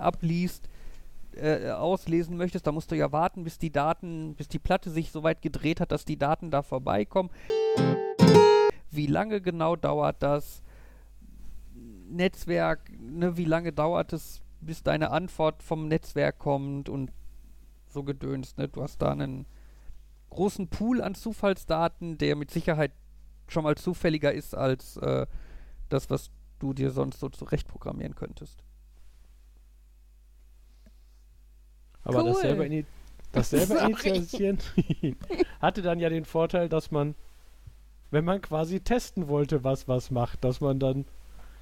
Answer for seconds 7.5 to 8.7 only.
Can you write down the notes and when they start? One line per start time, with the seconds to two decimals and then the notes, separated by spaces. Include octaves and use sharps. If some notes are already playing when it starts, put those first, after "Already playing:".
Already playing: G4 A4
7.77 C3 E3 G#3 C4
8.19 C3 E3 G#3 C4 A#4
8.27 A4
8.34 G#4 A#4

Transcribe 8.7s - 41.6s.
Wie lange genau dauert das? Netzwerk, ne, wie lange dauert es, bis deine Antwort vom Netzwerk kommt und so gedönst, ne? Du hast da einen großen Pool an Zufallsdaten, der mit Sicherheit schon mal zufälliger ist als äh, das, was du dir sonst so zurechtprogrammieren könntest. Aber Cool. das selber, ini das selber hatte dann ja den Vorteil, dass man, wenn man quasi testen wollte, was was macht, dass man dann,